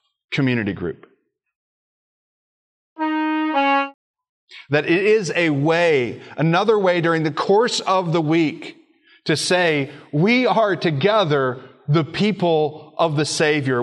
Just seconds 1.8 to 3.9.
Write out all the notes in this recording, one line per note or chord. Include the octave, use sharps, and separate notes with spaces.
D#4
C#4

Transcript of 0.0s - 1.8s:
community group.